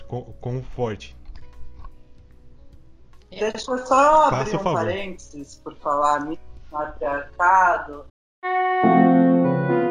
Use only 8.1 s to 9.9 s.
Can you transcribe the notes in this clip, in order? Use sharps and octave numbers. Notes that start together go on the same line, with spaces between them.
F#4
F3 A3 C4
C#3 B4
B3 F4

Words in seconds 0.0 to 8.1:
Com, forte. Deixa eu só abrir um favor. parênteses por falar no matriarcado.